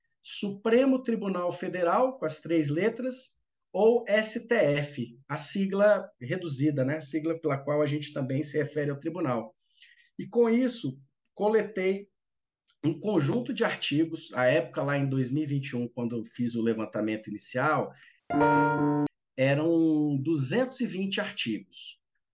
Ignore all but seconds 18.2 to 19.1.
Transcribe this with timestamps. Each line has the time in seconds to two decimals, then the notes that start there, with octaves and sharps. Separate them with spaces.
18.30 D3 F5
18.40 A#4 D5
18.56 D3
18.78 D3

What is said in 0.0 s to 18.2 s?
Supremo Tribunal Federal, com as três letras, ou STF, a sigla reduzida, né? a sigla pela qual a gente também se refere ao tribunal. E com isso, coletei um conjunto de artigos, a época lá em 2021, quando fiz o levantamento inicial,